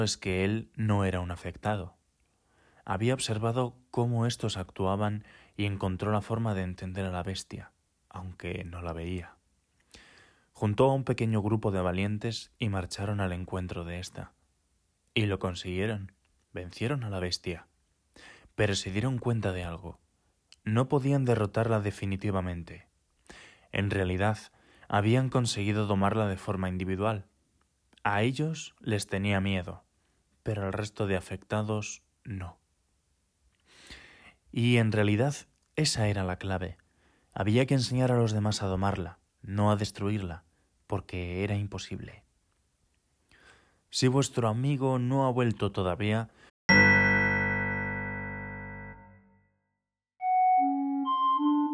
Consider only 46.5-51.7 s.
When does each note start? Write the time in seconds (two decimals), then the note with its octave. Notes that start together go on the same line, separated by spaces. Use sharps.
46.69 G1 B6
50.21 F#5
50.60 C#4
51.06 C6
51.38 D4